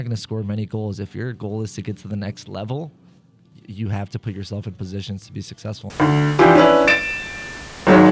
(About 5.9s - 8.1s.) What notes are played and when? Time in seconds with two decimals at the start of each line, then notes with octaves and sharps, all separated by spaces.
6.00 D2
6.39 E3 F3 D4 E4 G4
6.55 C#4 D4 E4 B4
6.87 A6 D7 E7
7.87 G#1 F#3 G#3 C#5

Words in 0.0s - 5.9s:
going to score many goals. If your goal is to get to the next level, you have to put yourself in positions to be successful